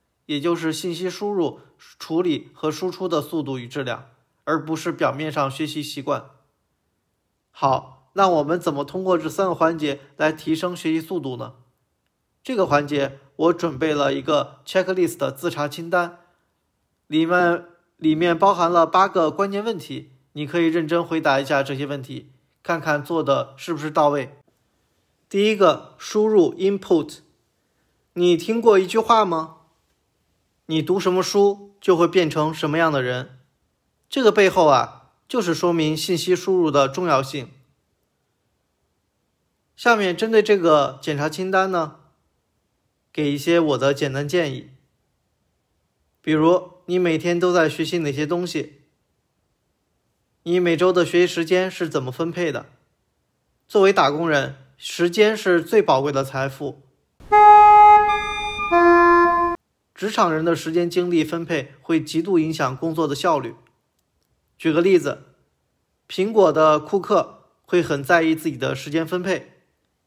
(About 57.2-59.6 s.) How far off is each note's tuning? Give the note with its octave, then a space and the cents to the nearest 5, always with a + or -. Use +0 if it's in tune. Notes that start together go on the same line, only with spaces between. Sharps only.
G#4 +15
D6 +45
F4 -20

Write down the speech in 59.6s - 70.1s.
职场人的时间精力分配会极度影响工作的效率。举个例子，苹果的库克会很在意自己的时间分配，